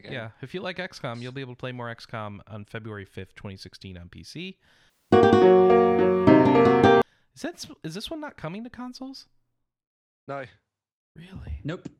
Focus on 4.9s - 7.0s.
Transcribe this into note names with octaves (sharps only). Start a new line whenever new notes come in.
A#3 F#4
G4
F#4
F#3
A#3
F#3
C3 D#4
D4
A#3
F#4
A#3 G4